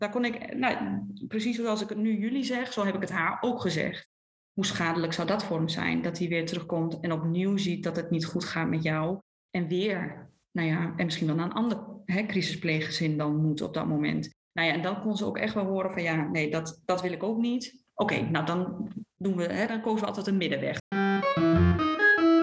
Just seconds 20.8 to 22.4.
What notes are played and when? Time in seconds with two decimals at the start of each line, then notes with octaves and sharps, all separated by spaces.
20.92 G3
21.23 C#5
21.37 E3
21.56 F2
21.79 D#4
21.99 G#4
22.18 E4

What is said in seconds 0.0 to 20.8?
Daar kon ik, nou, precies zoals ik het nu jullie zeg, zo heb ik het haar ook gezegd. Hoe schadelijk zou dat voor hem zijn? Dat hij weer terugkomt en opnieuw ziet dat het niet goed gaat met jou. En weer, nou ja, en misschien wel naar een ander hè, crisispleeggezin dan moet op dat moment. Nou ja, en dan kon ze ook echt wel horen van ja, nee, dat, dat wil ik ook niet. Oké, nou dan doen we, hè, dan kozen we altijd een middenweg.